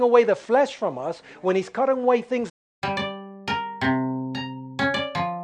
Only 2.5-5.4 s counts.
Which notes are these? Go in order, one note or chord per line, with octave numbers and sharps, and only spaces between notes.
G3
D5
A#4
C3
A#5
C#4
D5
F3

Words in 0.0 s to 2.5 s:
away the flesh from us, when He's cutting away things